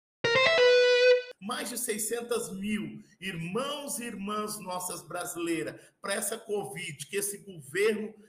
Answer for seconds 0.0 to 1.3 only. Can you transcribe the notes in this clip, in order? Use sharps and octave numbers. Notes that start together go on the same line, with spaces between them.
A#4
C5
E5
B4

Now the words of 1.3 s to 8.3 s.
mais de 600 mil irmãos e irmãs nossas brasileiras para essa Covid, que esse governo